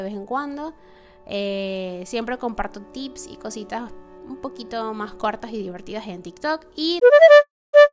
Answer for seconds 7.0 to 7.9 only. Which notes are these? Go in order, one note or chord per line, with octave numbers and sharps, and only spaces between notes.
B4
D5
E5
D5
D5